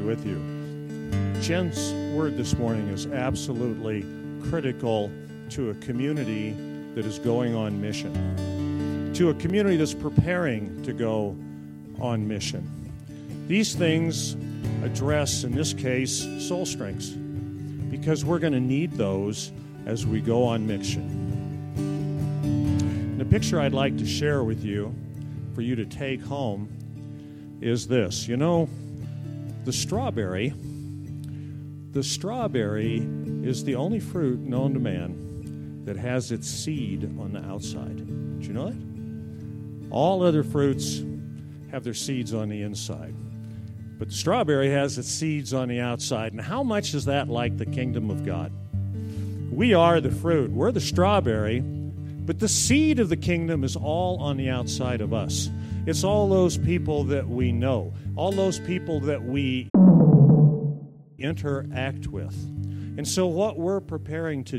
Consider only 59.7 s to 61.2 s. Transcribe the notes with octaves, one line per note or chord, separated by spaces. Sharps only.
F#3
E3
D3
C#3
D3